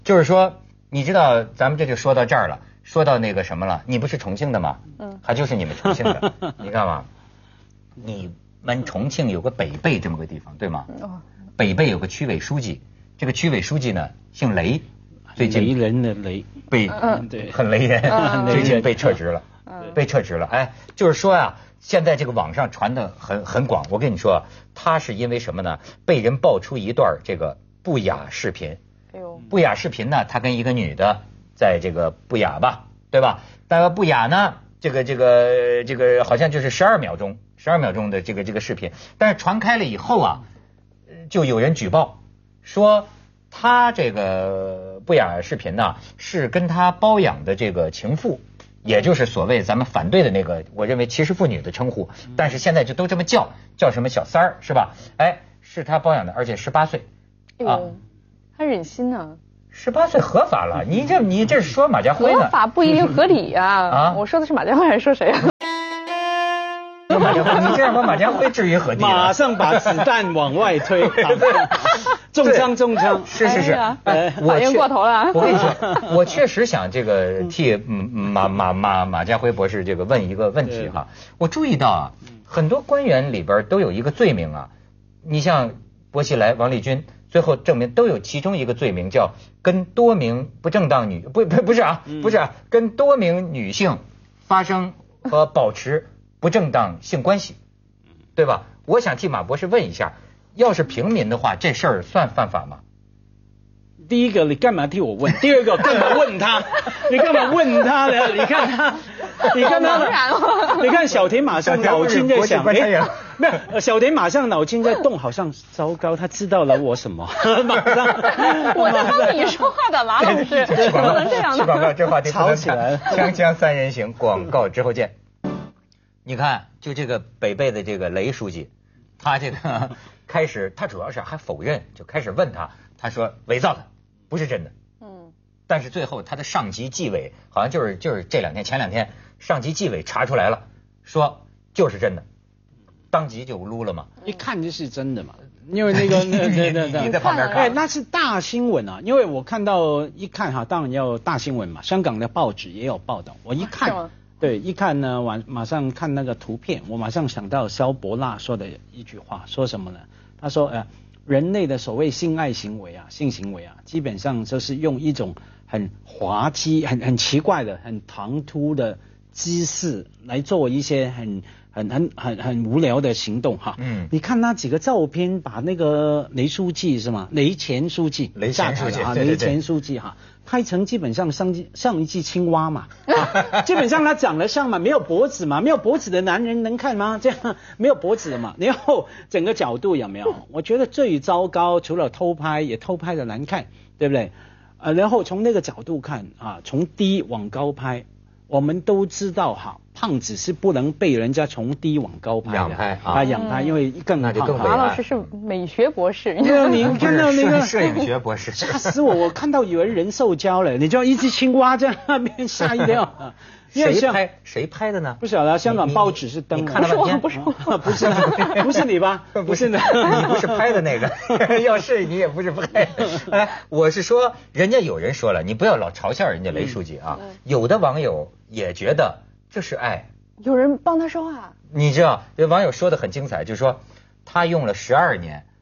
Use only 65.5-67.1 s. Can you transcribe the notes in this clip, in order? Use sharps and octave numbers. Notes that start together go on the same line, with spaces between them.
E4
F4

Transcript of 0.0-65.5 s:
就是说，你知道，咱们这就说到这儿了，说到那个什么了？你不是重庆的吗？嗯，还就是你们重庆的，你看嘛，你们重庆有个北碚这么个地方，对吗？哦，北碚有个区委书记，这个区委书记呢姓雷，最近雷人的雷，被嗯对，很雷人，最近被撤职了，被撤职了。哎，就是说呀，现在这个网上传的很很广，我跟你说，他是因为什么呢？被人爆出一段这个不雅视频。不雅视频呢？他跟一个女的在这个不雅吧，对吧？那个不雅呢？这个这个这个好像就是十二秒钟，十二秒钟的这个这个视频。但是传开了以后啊，就有人举报说他这个不雅视频呢是跟他包养的这个情妇，也就是所谓咱们反对的那个，我认为歧视妇女的称呼，但是现在就都这么叫，叫什么小三儿是吧？哎，是他包养的，而且十八岁啊。他忍心呢？十八岁合法了，你这你这是说马家辉呢？合法不一定合理呀！啊，我说的是马家辉还是说谁啊？